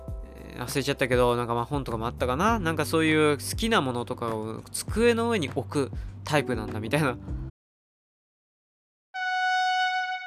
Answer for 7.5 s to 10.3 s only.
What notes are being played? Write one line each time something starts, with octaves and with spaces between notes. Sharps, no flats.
F#5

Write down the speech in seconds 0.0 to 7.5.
忘れちゃったけど、なんかまあ本とかもあったかななんかそういう好きなものとかを机の上に置くタイプなんだみたいな